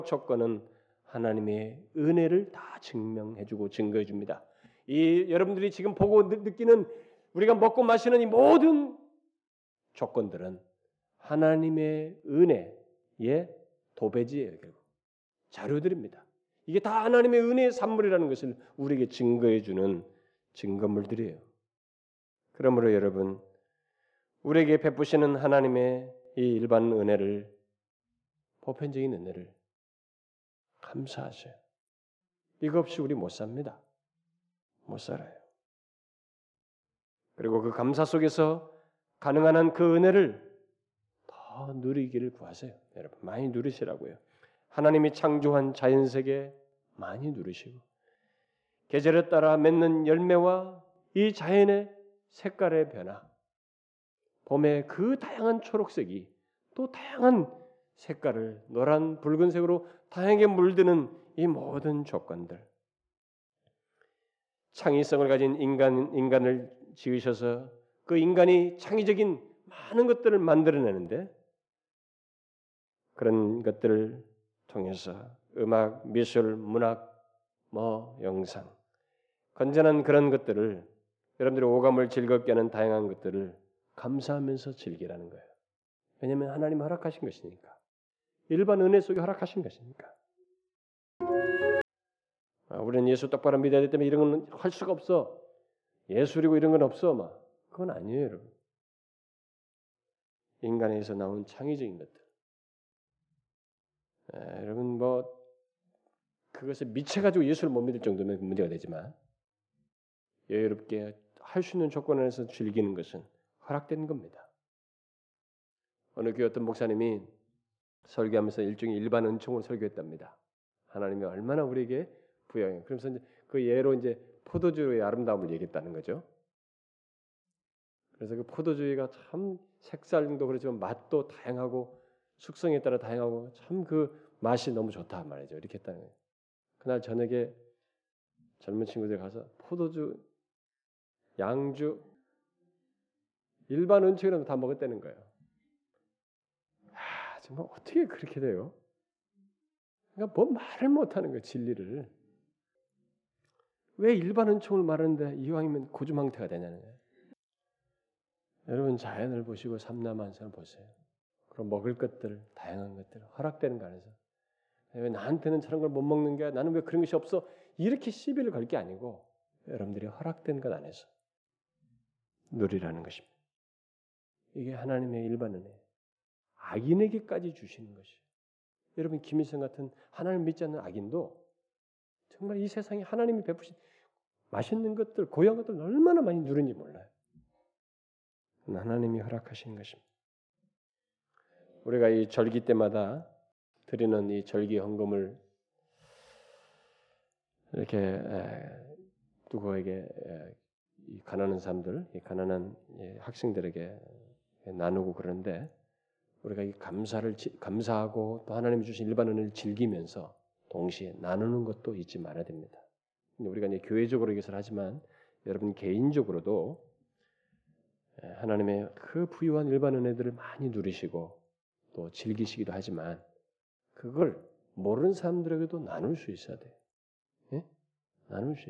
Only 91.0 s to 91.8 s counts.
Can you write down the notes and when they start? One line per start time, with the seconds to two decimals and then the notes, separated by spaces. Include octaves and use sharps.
91.20 F4
91.27 F#4 C#5
91.61 G#4